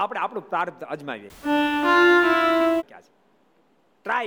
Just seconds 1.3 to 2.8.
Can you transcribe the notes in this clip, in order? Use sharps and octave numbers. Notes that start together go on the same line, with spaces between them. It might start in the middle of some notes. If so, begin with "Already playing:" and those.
D4
F4
E4